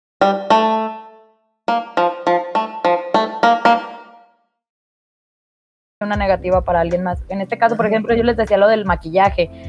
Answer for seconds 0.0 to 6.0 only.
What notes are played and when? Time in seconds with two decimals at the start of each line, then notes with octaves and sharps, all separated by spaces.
0.21 G3
0.50 A3
1.68 A#3
1.97 F3
2.27 F3
2.55 A3
2.85 F3
3.14 A3
3.43 A#3
3.65 A#3